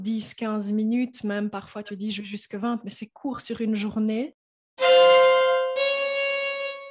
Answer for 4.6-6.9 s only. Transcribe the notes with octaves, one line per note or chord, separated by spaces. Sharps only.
C5 F5
C#5